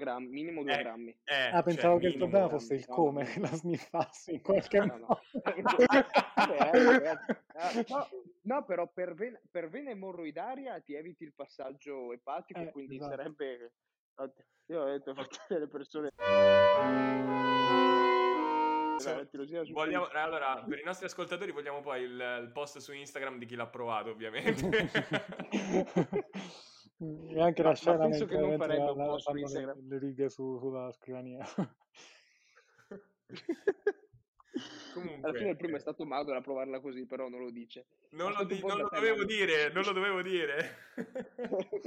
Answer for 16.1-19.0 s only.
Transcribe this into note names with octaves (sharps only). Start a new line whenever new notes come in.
G2 B4 D5
C3 A3 G#4
G#4 B4
C4 F#4
C6
D#4 A#4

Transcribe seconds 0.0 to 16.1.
grammi. Minimo due eh, grammi. Eh, ah, pensavo cioè, che il problema fosse il come no. la sniffassi in qualche no, modo. No, no, però per vena, per vena emorroidaria ti eviti il passaggio epatico, eh, quindi esatto. sarebbe... Io ho detto fate le persone